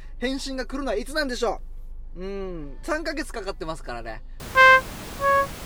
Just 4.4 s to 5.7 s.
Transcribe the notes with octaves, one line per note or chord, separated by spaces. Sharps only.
C5
C#5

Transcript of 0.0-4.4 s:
返信が来るのはいつなんでしょ ううん、3ヶ月かかってますからね。